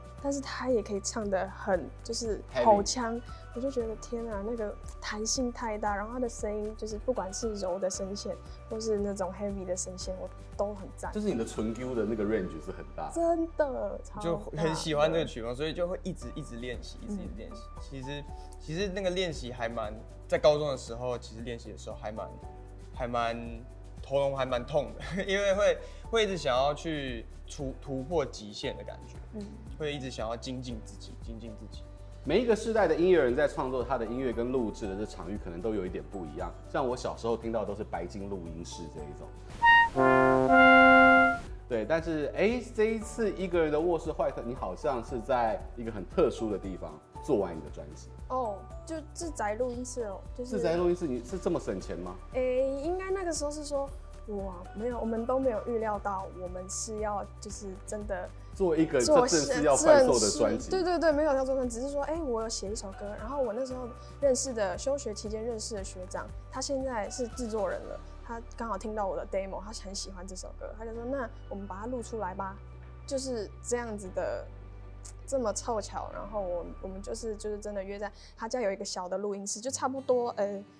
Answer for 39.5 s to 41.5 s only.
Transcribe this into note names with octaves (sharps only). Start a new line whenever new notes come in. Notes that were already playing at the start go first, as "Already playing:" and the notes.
A#5
C3 F4
C4 F5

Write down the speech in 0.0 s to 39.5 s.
但是他也可以唱的很，就是口腔我就觉得天啊，那个弹性太大，然后他的声音就是不管是柔的声线，或是那种 heavy 的声线，我都很赞。就是你的唇 Q 的那个 range 是很大，真的，超就很喜欢这个曲风，所以就会一直一直练习，一直一直练习。嗯、其实其实那个练习还蛮，在高中的时候，其实练习的时候还蛮还蛮。喉咙还蛮痛的， 因为会会一直想要去突突破极限的感觉，嗯，会一直想要精进自己，精进自己。每一个世代的音乐人在创作他的音乐跟录制的这场域，可能都有一点不一样。像我小时候听到都是白金录音室这一种，